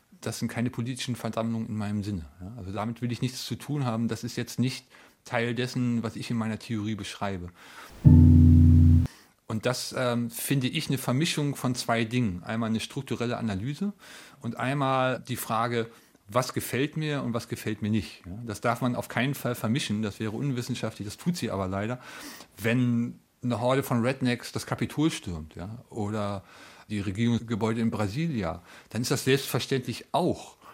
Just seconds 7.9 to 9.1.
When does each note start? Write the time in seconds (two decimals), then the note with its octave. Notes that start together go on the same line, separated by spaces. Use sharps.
8.04 F2 B2 D3 E3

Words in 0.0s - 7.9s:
das sind keine politischen Versammlungen in meinem Sinne. Also damit will ich nichts zu tun haben. Das ist jetzt nicht Teil dessen, was ich in meiner Theorie beschreibe.